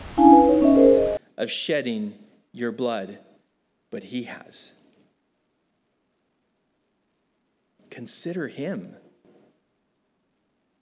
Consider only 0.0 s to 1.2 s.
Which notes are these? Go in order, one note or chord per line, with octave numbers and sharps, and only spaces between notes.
C#4 D4 E4 F5 G#5 A5
B4
D#4 C#5
B3 C#4 D#5 E5
G#4 A#4 C5
D#5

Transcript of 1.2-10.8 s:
of shedding your blood, but he has. Consider him.